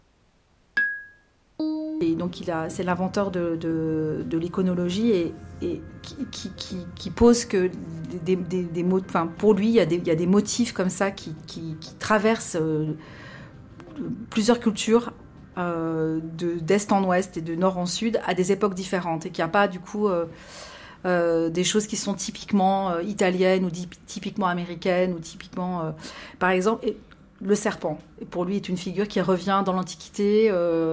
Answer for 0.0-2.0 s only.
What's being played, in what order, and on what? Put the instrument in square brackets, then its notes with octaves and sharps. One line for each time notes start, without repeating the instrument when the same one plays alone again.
[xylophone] G#6
[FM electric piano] D#4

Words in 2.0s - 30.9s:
est donc il a, c'est l'inventeur de, de, l'iconologie et, qui, pose que des, mots, enfin, pour lui, il y, a des, motifs comme ça qui, traversent plusieurs cultures euh, d'est en ouest et de nord en sud à des époques différentes et qu'il n'y a pas du coup euh, euh, des choses qui sont typiquement italiennes ou typiquement américaines ou typiquement par exemple le serpent et pour lui est une figure qui revient dans l'Antiquité